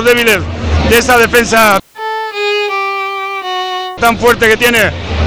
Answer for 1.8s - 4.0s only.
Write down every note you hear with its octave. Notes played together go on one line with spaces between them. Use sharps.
A4
G#4
G4
F#4